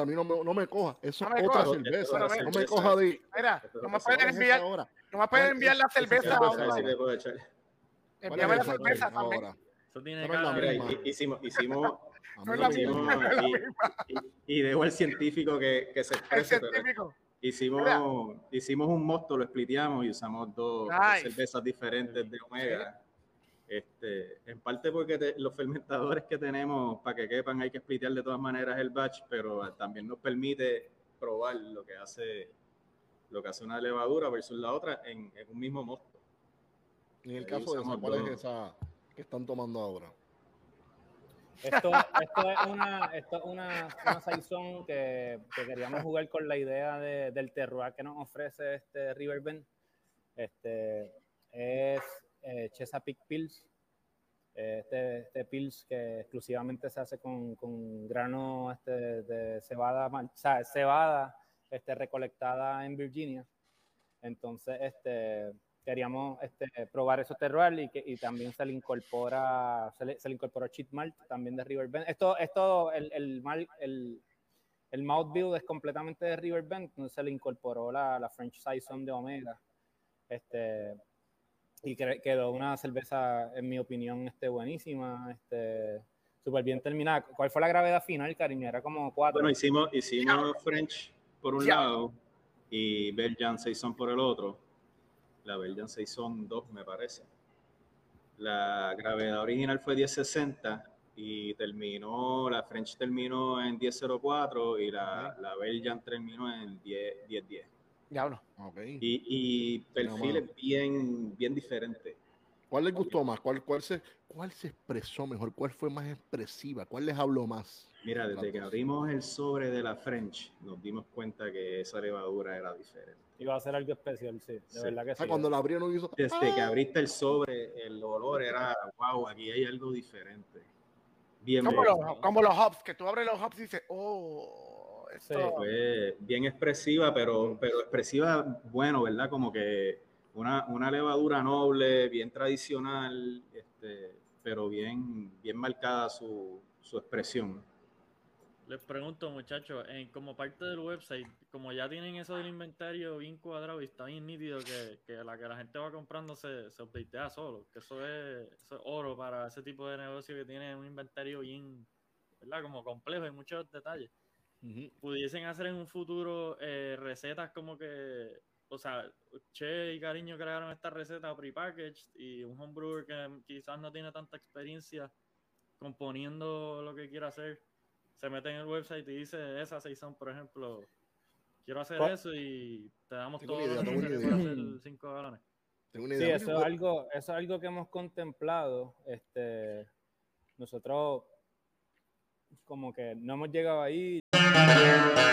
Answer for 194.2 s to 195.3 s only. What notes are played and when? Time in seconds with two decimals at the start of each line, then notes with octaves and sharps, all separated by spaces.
194.33 F3
194.54 D#3
194.68 B2
194.75 D3
195.16 B2